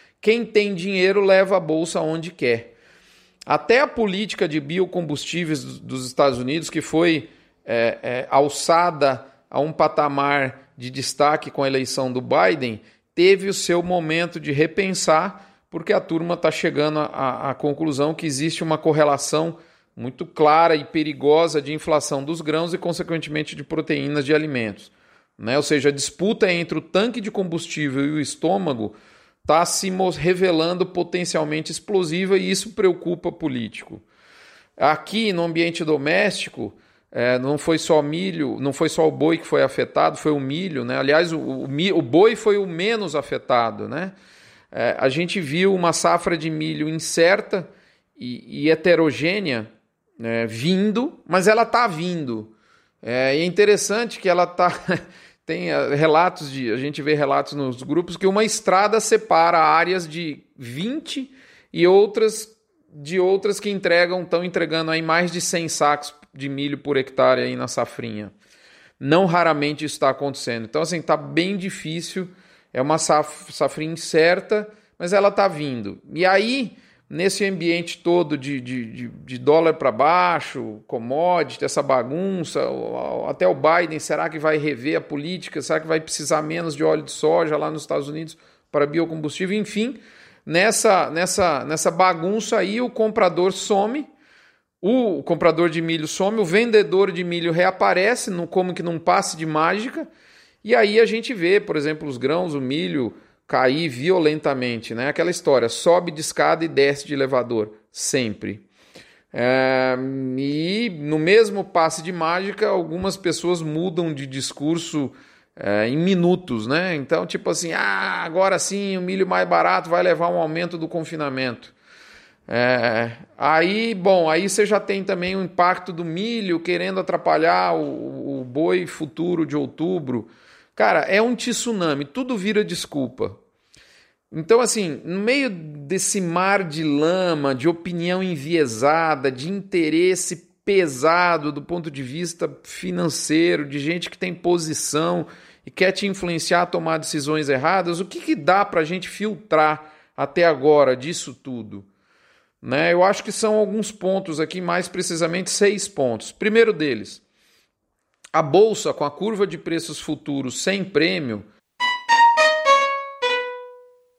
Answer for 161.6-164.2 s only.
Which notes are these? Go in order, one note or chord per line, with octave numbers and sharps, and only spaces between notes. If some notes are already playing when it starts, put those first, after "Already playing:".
B5
A#5
D#5
C#5
B4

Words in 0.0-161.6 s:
quem tem dinheiro leva a bolsa onde quer. Até a política de biocombustíveis dos Estados Unidos, que foi é, é, alçada a um patamar de destaque com a eleição do Biden, teve o seu momento de repensar, porque a turma está chegando à, conclusão que existe uma correlação muito clara e perigosa de inflação dos grãos e, consequentemente, de proteínas de alimentos. Né? Ou seja, a disputa entre o tanque de combustível e o estômago está se revelando potencialmente explosiva e isso preocupa político. Aqui no ambiente doméstico, é, não foi só milho, não foi só o boi que foi afetado, foi o milho, né? Aliás, o, o, o boi foi o menos afetado, né? É, a gente viu uma safra de milho incerta e, e heterogênea né, vindo, mas ela está vindo. É, é interessante que ela está. tem é, relatos de. A gente vê relatos nos grupos que uma estrada separa áreas de 20 e outras de outras que entregam, estão entregando aí mais de 100 sacos de milho por hectare aí na safrinha. Não raramente isso está acontecendo. Então, assim, está bem difícil. É uma saf safrinha incerta, mas ela está vindo. E aí, nesse ambiente todo de, de, de, de dólar para baixo, commodity, essa bagunça, até o Biden, será que vai rever a política? Será que vai precisar menos de óleo de soja lá nos Estados Unidos para biocombustível? Enfim, nessa, nessa, nessa bagunça aí o comprador some, o comprador de milho some, o vendedor de milho reaparece, no, como que num passe de mágica, e aí a gente vê, por exemplo, os grãos, o milho, cair violentamente, né? Aquela história, sobe de escada e desce de elevador, sempre. É, e no mesmo passe de mágica, algumas pessoas mudam de discurso é, em minutos, né? Então, tipo assim, ah, agora sim o milho mais barato vai levar um aumento do confinamento. É, aí, bom, aí você já tem também o impacto do milho querendo atrapalhar o, o boi futuro de outubro. Cara, é um tsunami, tudo vira desculpa. Então, assim, no meio desse mar de lama, de opinião enviesada, de interesse pesado do ponto de vista financeiro, de gente que tem posição e quer te influenciar a tomar decisões erradas, o que, que dá para a gente filtrar até agora disso tudo? Né? Eu acho que são alguns pontos aqui, mais precisamente seis pontos. Primeiro deles, a bolsa com a curva de preços futuros sem prêmio,